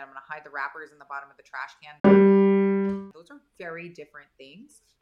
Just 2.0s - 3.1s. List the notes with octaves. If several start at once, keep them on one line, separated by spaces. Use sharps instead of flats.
G3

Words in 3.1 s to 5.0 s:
Those are very different things.